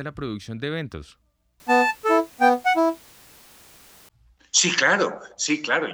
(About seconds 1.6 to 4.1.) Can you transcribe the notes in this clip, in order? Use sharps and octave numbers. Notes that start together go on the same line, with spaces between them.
B3 A5
E4 A4
B3 G5
F#5
E4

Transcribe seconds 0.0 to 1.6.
de la producción de eventos.